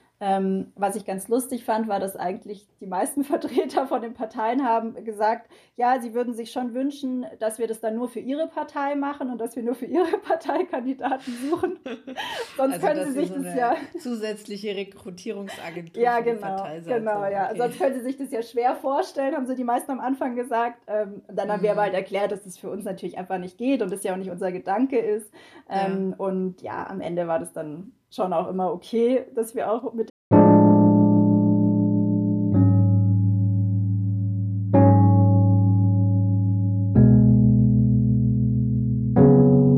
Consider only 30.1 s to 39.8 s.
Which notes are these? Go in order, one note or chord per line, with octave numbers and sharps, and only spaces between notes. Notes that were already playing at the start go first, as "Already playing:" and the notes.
A2 F3 G#3 D4
G#2 F#3 C#4
G#2 F#3 C#4
C#2 B2 G#3 B3
F2 C#3 F#3 B3